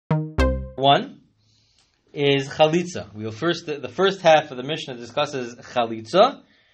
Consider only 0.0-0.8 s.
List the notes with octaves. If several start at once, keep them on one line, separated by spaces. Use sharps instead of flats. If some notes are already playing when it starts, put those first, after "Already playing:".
D#3
C2 C5